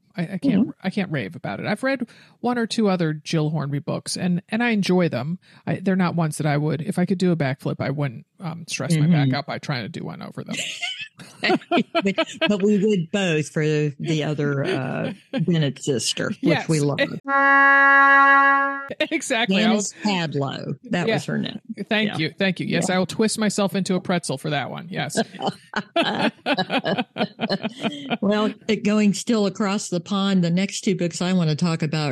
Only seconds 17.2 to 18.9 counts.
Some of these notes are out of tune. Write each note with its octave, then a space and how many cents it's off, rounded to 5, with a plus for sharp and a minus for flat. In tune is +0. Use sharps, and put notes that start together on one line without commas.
C#4 -5